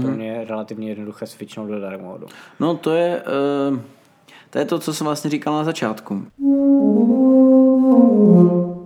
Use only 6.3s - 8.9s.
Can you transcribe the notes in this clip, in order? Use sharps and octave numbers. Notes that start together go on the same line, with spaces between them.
C#4
G#3
A#3
C4
C4
A#3
G#3
F3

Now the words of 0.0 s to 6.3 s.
pro mhm. ně relativně jednoduché switchnout do dark mode. No to je, uh, to je to, co jsem vlastně říkal na začátku.